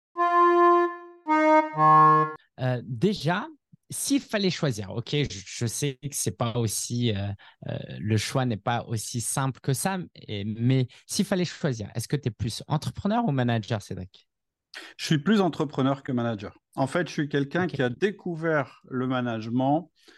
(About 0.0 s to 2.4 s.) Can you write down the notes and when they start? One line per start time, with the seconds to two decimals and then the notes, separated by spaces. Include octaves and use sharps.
0.18 F4
1.28 D#4
1.76 D#3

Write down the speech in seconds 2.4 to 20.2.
euh, déjà, s'il fallait choisir, ok, je, sais que c'est pas aussi, euh, le choix n'est pas aussi simple que ça, mais s'il fallait choisir, est-ce que tu es plus entrepreneur ou manager, Cédric? Je suis plus entrepreneur que manager. En fait, je suis quelqu'un qui a découvert le management